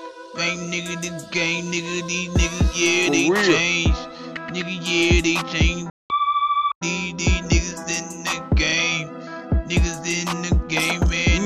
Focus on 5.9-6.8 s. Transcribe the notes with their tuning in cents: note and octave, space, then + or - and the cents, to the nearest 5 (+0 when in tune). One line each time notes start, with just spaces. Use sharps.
D6 -20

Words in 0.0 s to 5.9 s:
Bang, nigga, the game, nigga. These niggas, yeah, For they real. change. Nigga, yeah, they change.